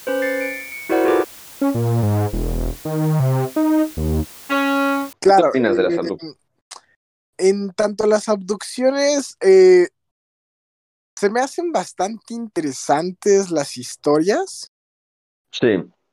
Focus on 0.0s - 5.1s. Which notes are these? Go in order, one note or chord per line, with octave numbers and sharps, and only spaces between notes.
C#4 B4 C5
A6 C7 C#7
C#7 D7
C#7
E4 F#4 A#4 C5 D5 F#5
F4 F#4 G#4 A4 B4 D6
C#4
A#2
G#2
E1
D#3
C3
D#4
D#2
C#4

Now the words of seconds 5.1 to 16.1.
¿Tú Claro. ¿Qué opinas de las eh, abducciones? En tanto las abducciones, eh, se me hacen bastante interesantes las historias. Sí,